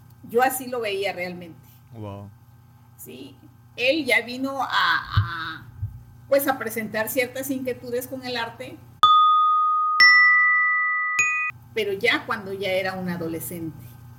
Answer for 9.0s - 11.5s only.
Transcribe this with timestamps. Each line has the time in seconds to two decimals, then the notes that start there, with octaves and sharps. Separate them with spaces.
9.03 D#6
10.00 B6
11.19 D#7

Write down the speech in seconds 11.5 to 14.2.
pero ya cuando ya era un adolescente.